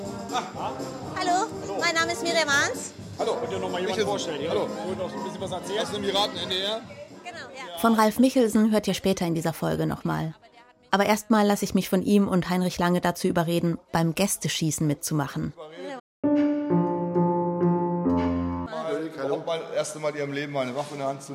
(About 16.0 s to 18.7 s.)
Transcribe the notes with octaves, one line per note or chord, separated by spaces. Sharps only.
D4
F3
F3
F3
F2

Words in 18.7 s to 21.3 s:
Überhaupt mal das erste Mal in ihrem Leben mal eine Waffe in der Hand zu